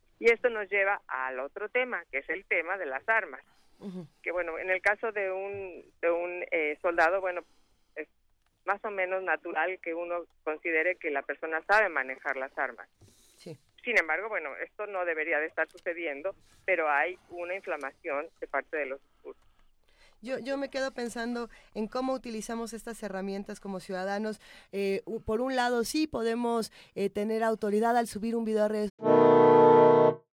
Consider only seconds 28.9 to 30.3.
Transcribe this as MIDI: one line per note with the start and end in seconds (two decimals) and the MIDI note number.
29.01 30.08 47
29.01 30.08 51
29.01 30.08 57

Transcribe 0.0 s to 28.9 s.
Y esto nos lleva al otro tema que es el tema de las armas. Que bueno en el caso de un de un eh, soldado bueno más o menos natural que uno considere que la persona sabe manejar las armas. Sin embargo bueno esto no debería de estar sucediendo pero hay una inflamación de parte de los yo, yo me quedo pensando en cómo utilizamos estas herramientas como ciudadanos. Eh, por un lado, sí podemos eh, tener autoridad al subir un video a redes